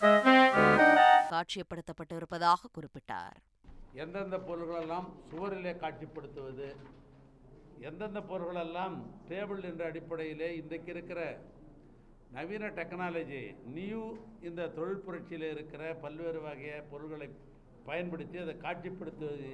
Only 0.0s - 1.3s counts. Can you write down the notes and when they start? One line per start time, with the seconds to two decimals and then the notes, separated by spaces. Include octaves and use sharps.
0.02 G#3 D#5 E5
0.24 C4
0.53 D2 D3 G#3 B3 G4 F6
0.77 D4 D#4 D#5 F#5 G5
0.96 D#5 F#5 G5 A5 A#5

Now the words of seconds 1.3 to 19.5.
காட்சியப்படுத்தப்பட்டிருப்பதாக குறிப்பிட்டார். எந்தெந்த பொருள்களெல்லாம் சுவரிலே காட்சிப்படுத்துவது எந்தெந்த பொருள்களெல்லாம் டேபிள் என்ற அடிப்படையிலே இன்றைக்கு இருக்கிற நவீன டெக்னாலஜி நியூ இந்த தொழில் புரட்சியில் இருக்கிற பல்வேறு வகைய பொருள்களை பயன்படுத்தி அதை காட்சிப்படுத்துவது